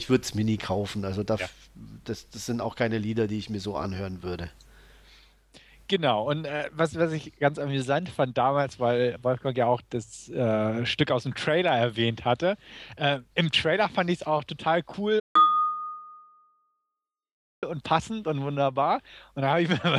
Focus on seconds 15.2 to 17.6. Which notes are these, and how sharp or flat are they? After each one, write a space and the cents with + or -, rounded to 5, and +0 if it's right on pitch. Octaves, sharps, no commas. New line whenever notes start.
D#6 -15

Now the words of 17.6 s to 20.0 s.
und passend und wunderbar. Und da habe ich mir